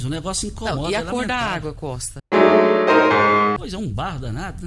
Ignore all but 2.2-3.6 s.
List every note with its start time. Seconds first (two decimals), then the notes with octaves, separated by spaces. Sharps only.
2.32 F#3 G#3 A3 D4 D#4
2.87 D#4 A#4 C5 D#5
3.11 G#2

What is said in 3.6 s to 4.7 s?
Pois é, um bar danado.